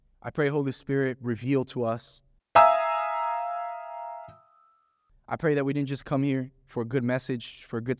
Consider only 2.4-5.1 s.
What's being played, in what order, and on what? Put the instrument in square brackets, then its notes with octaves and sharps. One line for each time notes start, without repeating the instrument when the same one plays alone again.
[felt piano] E5 F5 G#5 A#5 D#6 E6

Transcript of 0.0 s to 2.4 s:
I pray, Holy Spirit, reveal to us.